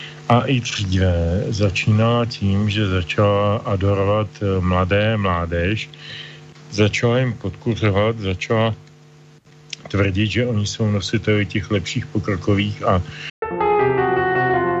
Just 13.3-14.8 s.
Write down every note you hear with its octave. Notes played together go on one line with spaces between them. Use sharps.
A4
F3
G#4
C3 G4
F#4
F3
F#4
C3 F#4
F#4
F4
F3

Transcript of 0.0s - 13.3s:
a i dříve začínala tím, že začala adorovat eh, mladé mládež, začala jim podkuřovat, začala tvrdit, že oni jsou nositeli těch lepších pokrokových a,